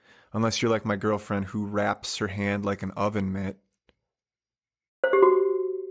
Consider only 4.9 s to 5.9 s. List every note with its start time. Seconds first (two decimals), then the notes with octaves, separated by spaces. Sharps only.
5.04 C5
5.13 G4
5.22 F#4